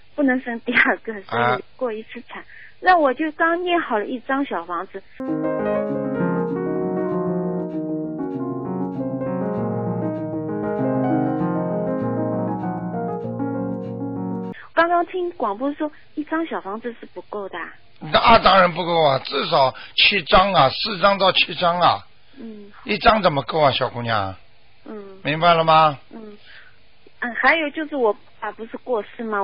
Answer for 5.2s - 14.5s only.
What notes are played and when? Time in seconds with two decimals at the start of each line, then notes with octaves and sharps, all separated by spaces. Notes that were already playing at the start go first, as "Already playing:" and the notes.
Already playing: C4
5.28 D#3
5.44 D#4 C5
5.59 G#3
5.65 D#5
5.74 G#3 C#5
5.89 C#3
5.94 C5
6.04 C4
6.14 A#4
6.20 F3
6.35 A#3 G#4
6.50 C#3
6.56 F#4
6.66 D#4
6.75 F#4
6.81 F#3
6.96 D#4 F#4
7.04 F4
7.12 F3 F#4
7.27 F3
7.43 A#3
7.57 D#4
7.73 D#3
7.89 D#3
8.04 A#3
8.18 C#4 F#4
8.34 C3
8.39 F4
8.50 C3
8.60 G#4
8.65 F#3
8.80 C#4 A#4
8.95 C3 C5
9.11 C3
9.21 C5
9.26 F#3
9.41 G#3
9.57 A#2
9.72 A#2
9.86 F3
10.02 D#4
10.18 D#3
10.33 D#3
10.48 G#3
10.63 G#3 A#4
10.79 C3
10.84 C5
10.95 C3
11.04 F#5
11.10 D#3
11.25 C4
11.40 F3
11.56 D#4
11.70 G#3
11.86 C4
12.01 A#2
12.17 D#4
12.32 F#3
12.47 D#4 G#5
12.62 F3 F#5
12.78 F3 F#5
12.93 A#3 F5
13.08 A#3 G#4
13.24 A#2 C5
13.39 C#4 A#4
13.54 F#3 C5
13.70 A#3
13.85 A#2
14.00 C#4
14.16 F#3
14.31 A#3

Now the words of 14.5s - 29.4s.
刚刚听广播说一张小房子是不够的啊。那当然不够啊，至少七张啊，四张到七张啊，嗯一张怎么够啊，小姑娘？嗯明白了吗？嗯嗯，还有就是我爸不是过世吗？